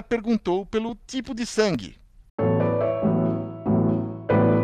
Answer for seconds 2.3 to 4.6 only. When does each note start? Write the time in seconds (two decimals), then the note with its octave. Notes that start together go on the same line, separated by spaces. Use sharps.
2.38 A1 A2 F#3 B3 A4 C#5
2.60 B4 D5
2.81 C#5 E5
3.02 A1 A2 F#3 B3
3.66 A1 A2 F#3 B3
4.29 A1 A2 F#3 B3 B4 D5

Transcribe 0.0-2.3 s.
perguntou pelo tipo de sangue.